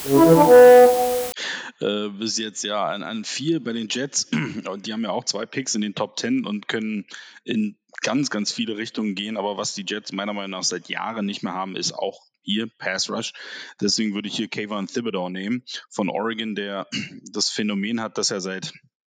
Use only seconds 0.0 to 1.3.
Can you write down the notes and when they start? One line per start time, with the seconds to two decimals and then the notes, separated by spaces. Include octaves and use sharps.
0.07 C#3
0.16 E4
0.26 E3
0.35 D4
0.45 B3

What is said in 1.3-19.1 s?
Äh, bis jetzt ja an, an vier bei den Jets. Und die haben ja auch zwei Picks in den Top Ten und können in ganz, ganz viele Richtungen gehen. Aber was die Jets meiner Meinung nach seit Jahren nicht mehr haben, ist auch hier Pass Rush. Deswegen würde ich hier Kayvon Thibodeau nehmen von Oregon, der das Phänomen hat, dass er seit